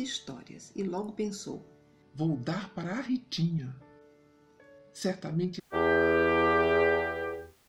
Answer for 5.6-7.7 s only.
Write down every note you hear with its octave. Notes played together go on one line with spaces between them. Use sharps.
E2 G4